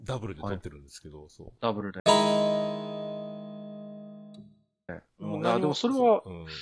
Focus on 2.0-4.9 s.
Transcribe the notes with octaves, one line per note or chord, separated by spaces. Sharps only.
D#3 G#3 E4 A#5 B5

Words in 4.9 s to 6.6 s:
う。うん、でもそれはうん。